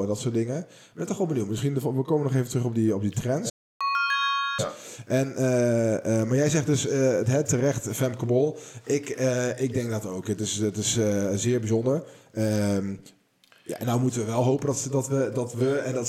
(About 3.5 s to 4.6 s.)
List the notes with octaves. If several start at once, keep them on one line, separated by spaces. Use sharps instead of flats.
C#6
F6
G#6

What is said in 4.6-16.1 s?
Ja. En, maar jij zegt dus het, het terecht Femke Bol. Ik, ik denk dat ook. Het is, het is zeer bijzonder. Ehm, ja, en nou moeten we wel hopen dat, ze, dat, we, dat we en dat